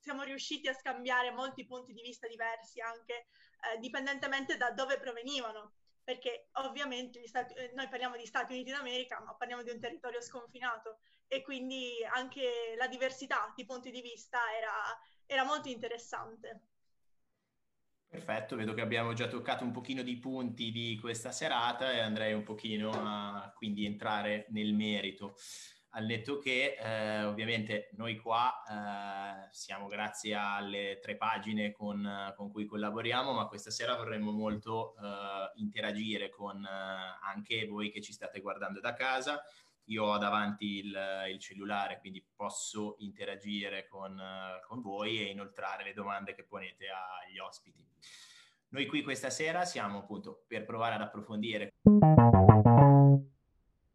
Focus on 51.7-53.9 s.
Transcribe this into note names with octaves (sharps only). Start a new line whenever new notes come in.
G#3
D#3
A#2
F#2
G#2
A#2
C#3